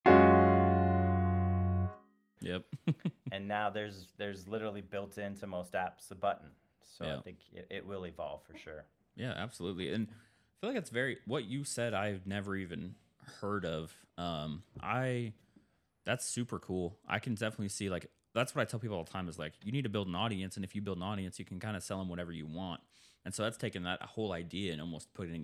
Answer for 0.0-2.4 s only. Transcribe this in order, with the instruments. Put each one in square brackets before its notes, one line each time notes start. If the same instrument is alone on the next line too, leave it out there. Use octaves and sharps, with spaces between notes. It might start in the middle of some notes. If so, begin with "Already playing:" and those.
[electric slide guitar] F#2 F4 [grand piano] G#3 C#4 F#4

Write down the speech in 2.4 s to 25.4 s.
Yep. and now there's there's literally built into most apps a button so Yeah. i think it, it will evolve for sure Yeah, absolutely. And I feel like it's very what you said I've never even heard of. Um I that's super cool. I can definitely see like that's what I tell people all the time is like you need to build an audience and if you build an audience you can kind of sell them whatever you want. And so that's taking that whole idea and almost putting